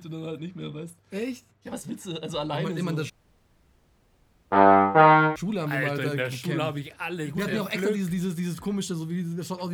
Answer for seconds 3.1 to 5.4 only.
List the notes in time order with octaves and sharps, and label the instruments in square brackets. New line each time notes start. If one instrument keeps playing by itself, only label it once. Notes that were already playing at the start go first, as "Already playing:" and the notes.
[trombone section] G2
D#3